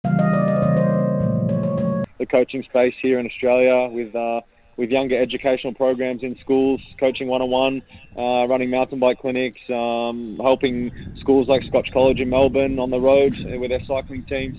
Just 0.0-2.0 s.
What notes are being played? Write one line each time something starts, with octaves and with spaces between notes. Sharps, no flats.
C#3 E3 G3 A#3 F5
D#5
D5
D#5
C5
C#3 E3 G3 A#3 C#5
C5
A#2 F3 A3
C#5
C#5
D3 F#3 A3 C#5